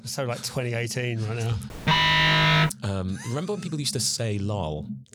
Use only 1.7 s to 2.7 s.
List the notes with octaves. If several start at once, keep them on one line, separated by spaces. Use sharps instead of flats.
D#3 B5